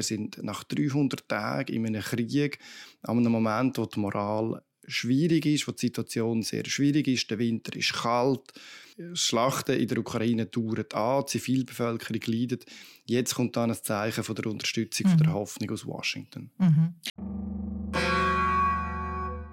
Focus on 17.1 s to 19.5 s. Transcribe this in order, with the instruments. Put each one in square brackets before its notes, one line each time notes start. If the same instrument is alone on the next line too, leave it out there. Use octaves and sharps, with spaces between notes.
[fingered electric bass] D#2 G3 A3
[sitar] B2 F3